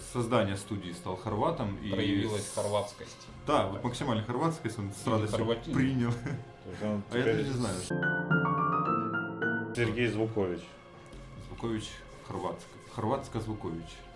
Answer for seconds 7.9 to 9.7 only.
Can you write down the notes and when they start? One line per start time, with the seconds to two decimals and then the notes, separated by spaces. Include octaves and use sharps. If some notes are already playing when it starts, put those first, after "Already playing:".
Already playing: F2 D3 F3 G6
8.02 F#6
8.30 F2 D3 F3 F6
8.45 C#6
8.58 D6
8.72 D#6
8.85 A2 F3 A#3 E6
9.13 F6
9.41 A2 F3 A#3 F#6